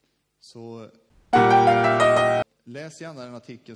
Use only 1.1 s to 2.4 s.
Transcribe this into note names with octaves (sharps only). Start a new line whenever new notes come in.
A#2 G3 A#3 F#5
G5
F5
E5
D#5
D#5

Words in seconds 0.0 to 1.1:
Så